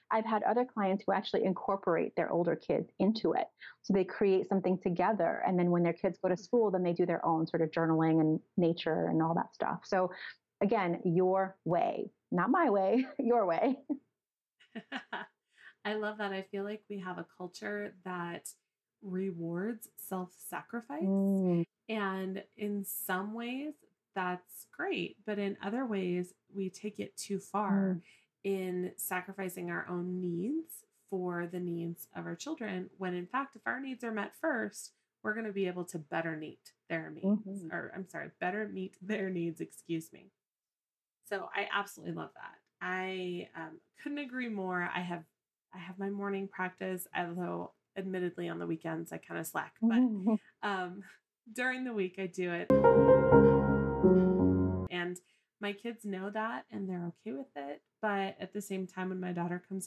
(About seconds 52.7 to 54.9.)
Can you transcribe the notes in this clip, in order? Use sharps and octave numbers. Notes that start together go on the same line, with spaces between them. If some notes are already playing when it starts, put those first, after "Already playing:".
Already playing: C#2 C5
A#4
C#3
C5
C#2 A#4
C#3
F#3
F#2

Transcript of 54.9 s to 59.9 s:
and my kids know that and they're okay with it. But at the same time, when my daughter comes